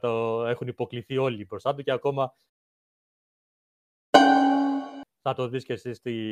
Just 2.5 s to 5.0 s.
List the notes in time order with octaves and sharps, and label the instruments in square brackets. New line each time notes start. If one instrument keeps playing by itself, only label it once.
[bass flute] C#4 [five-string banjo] F#5 G5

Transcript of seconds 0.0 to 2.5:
Το έχουν υποκληθεί όλοι μπροστά του και ακόμα